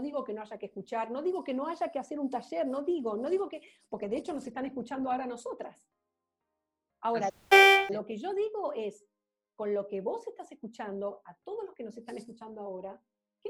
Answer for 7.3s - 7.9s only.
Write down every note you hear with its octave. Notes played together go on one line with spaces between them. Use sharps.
G4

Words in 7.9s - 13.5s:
lo que yo digo es, con lo que vos estás escuchando, a todos los que nos están escuchando ahora, ¿qué